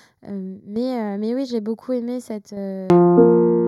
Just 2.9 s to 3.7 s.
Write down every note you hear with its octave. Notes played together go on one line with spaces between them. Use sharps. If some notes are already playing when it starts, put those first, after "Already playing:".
Already playing: F3
A#3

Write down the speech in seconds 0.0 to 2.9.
Euh, mais, euh, mais oui, j'ai beaucoup aimé cette,